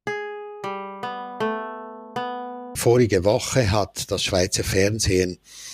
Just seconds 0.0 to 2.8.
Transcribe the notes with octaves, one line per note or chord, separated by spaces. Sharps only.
G#4
G3
B3
A3
B3